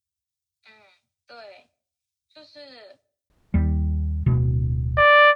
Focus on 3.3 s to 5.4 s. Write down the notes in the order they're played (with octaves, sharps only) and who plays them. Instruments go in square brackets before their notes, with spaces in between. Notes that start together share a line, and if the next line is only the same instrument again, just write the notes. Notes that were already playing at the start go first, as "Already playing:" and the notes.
[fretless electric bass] D#2 G3
D1 B2
[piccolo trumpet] D5